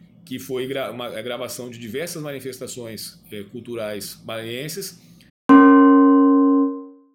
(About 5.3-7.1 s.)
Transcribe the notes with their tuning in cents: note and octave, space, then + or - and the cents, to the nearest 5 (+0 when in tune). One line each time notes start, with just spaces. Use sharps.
C#4 +0 A#4 +0 C6 +0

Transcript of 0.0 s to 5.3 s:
que foi gra, uma a gravação de diversas manifestações é, culturais maranhenses